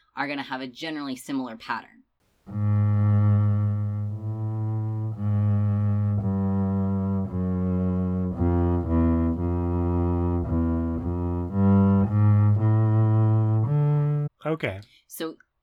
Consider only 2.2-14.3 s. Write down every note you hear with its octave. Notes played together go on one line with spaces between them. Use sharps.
G#2
A2
G#2
G2
F#2
F2
E2
F2
E2
F2
G2
G#2
A2
D3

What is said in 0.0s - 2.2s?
are going to have a generally similar pattern.